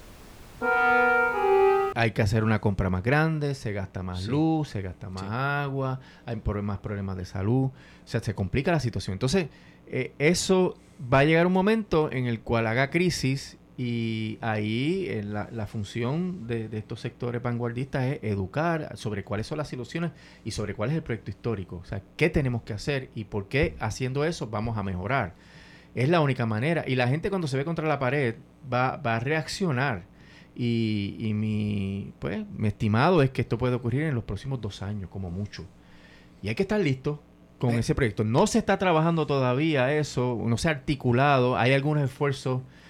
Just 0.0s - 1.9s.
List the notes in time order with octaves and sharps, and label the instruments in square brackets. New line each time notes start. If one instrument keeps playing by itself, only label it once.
[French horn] B3 [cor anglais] A#4
[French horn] G4 [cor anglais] G#4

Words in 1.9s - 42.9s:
Hay que hacer una compra más grande, se gasta más Sí. luz, se gasta más Sí. agua, hay más problemas de salud. O sea, se complica la situación. Entonces, eh, eso va a llegar un momento en el cual haga crisis y ahí eh, la, la función de, de estos sectores vanguardistas es educar sobre cuáles son las soluciones y sobre cuál es el proyecto histórico. O sea, qué tenemos que hacer y por qué haciendo eso vamos a mejorar. Es la única manera. Y la gente cuando se ve contra la pared va, va a reaccionar. Y, y mi, pues, mi estimado es que esto puede ocurrir en los próximos dos años, como mucho. Y hay que estar listo con Eh. ese proyecto. No se está trabajando todavía eso, no se ha articulado. Hay algunos esfuerzos